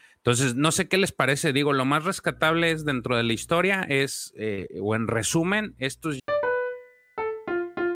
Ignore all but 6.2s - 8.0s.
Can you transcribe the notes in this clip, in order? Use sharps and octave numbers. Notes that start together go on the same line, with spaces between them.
D5
B4
A4
F4
F4